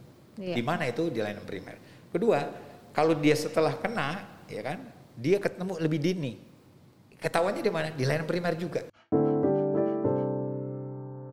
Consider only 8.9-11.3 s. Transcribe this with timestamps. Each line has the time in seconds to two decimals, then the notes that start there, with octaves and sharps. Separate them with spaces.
9.12 D3 A3 C4 E4 A4
9.43 D3 G3 D4 G4
9.73 A3 E4 G4 D5
10.04 C3 G3 D4 A4 C5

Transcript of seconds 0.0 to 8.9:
Iya. Di mana itu di layanan primer. Kedua, kalau dia setelah kena, ya kan, dia ketemu lebih dini. Ketahuannya di mana? Di layanan primer juga.